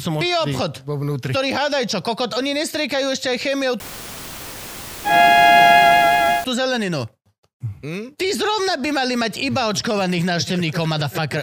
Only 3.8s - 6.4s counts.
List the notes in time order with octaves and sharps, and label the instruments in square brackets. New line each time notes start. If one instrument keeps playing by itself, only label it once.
[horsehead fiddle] F5 G#5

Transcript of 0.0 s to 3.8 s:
som odtedy obchod, vo vnútri. ktorý hádaj čo, kokot, oni nestriekajú ešte aj chémiou